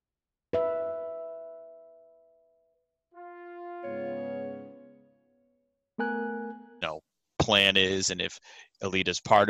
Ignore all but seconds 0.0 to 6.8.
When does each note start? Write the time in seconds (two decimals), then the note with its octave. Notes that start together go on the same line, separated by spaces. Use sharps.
0.53 B4 E5
3.14 F4
3.84 G#2 C#3 B3 C#5
5.98 A3 B3 A#4 G#5 F#6